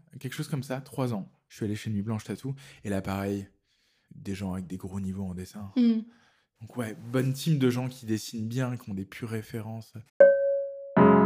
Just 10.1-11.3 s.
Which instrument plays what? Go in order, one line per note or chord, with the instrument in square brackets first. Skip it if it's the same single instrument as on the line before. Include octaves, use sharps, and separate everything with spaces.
[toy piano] C#5
[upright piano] F#2 C#3 G#3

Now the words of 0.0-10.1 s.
quelque chose comme ça, trois ans. Je suis allé chez Nuit Blanche Tattoo. Et là, pareil, des gens avec des gros niveaux en dessin. Hmm. Donc ouais, bonne team de gens qui dessinent bien, qui ont des pures références